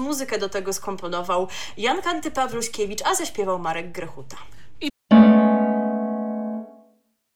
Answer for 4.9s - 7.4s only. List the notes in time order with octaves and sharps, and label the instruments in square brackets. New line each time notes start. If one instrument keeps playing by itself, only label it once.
[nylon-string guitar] G#3 A3 B3 C#4 D5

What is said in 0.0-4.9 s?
Muzykę do tego skomponował Jan Kanty Pawluśkiewicz, a zaśpiewał Marek Grechuta. I